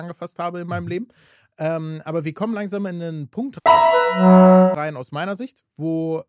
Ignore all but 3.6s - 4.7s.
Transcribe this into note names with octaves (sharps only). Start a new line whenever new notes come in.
E5 A#5 B5
B4
F#3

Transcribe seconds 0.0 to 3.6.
angefasst habe in meinem Leben. Ähm, aber wir kommen langsam in einen Punkt